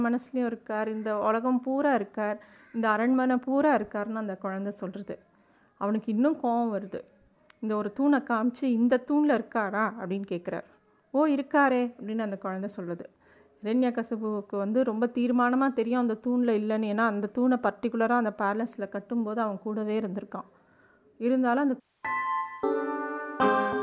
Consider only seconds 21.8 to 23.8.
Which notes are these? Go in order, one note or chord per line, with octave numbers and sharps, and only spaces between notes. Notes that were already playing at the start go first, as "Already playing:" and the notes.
A5 C6 B6
C#4 D4 G4 A4
G#3 C4 D6 G6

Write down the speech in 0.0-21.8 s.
மனசுலேயும் இருக்கார். இந்த உலகம் பூரா இருக்கார். இந்த அரண்மனை பூரா இருக்காருன்னு அந்த குழந்தை சொல்கிறது அவனுக்கு இன்னும் கோபம் வருது. இந்த ஒரு தூணை காமிச்சு இந்த தூணில் இருக்காரா? அப்படின்னு கேட்குறார் ஓ இருக்காரே. அப்படின்னு அந்த குழந்தை சொல்லுது. இரண்ய கசபுவுக்கு வந்து ரொம்ப தீர்மானமாக தெரியும் அந்த தூணில் இல்லைன்னு. ஏன்னா அந்த தூணை பர்டிகுலராக அந்த பேலஸில் கட்டும்போது அவன் கூடவே இருந்திருக்கான். இருந்தாலும் அந்த